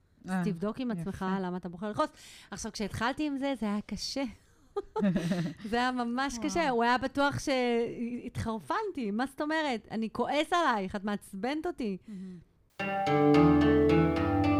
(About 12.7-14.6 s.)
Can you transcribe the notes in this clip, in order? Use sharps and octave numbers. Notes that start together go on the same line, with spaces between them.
G3
D3
E2
A3
E3
G2
D4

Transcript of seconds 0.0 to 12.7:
אז אה, תבדוק עם עצמך. למה אתה בוחר לכעוס. עכשיו, כשהתחלתי עם זה, זה היה קשה. זה היה ממש. קשה. הוא היה בטוח שהתחרפנתי, מה זאת אומרת? אני כועס עלייך, את מעצבנת אותי. מהמם.